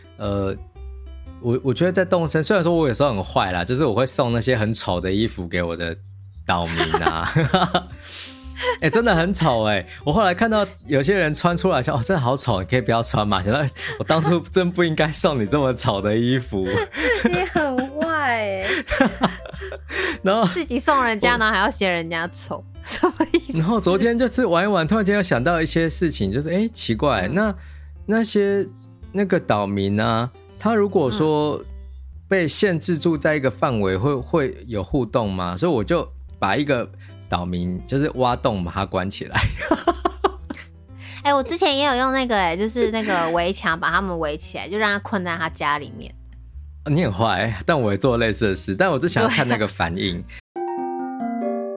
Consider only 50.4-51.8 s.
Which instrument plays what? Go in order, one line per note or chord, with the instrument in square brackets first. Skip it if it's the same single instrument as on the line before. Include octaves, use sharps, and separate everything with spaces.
[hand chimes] F4 G5
A#5
C4 G5
C4
A#3 F5
G4 D5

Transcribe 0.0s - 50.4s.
呃，我我觉得在动身，虽然说我有时候很坏啦，就是我会送那些很丑的衣服给我的岛民啊。哎、欸，真的很丑哎！我后来看到有些人穿出来说，哦，真的好丑，你可以不要穿嘛。想到我当初真不应该送你这么丑的衣服。你很坏哎！然后自己送人家呢，还要嫌人家丑，什么意思？然后昨天就是玩一玩，突然间又想到一些事情，就是哎、欸，奇怪，那那些那个岛民呢？他如果说被限制住在一个范围，会会有互动吗？所以我就把一个。岛民就是挖洞把它关起来。哎、欸，我之前也有用那个、欸，哎，就是那个围墙把他们围起来，就让他困在他家里面。你很坏，但我也做类似的事，但我就想要看那个反应。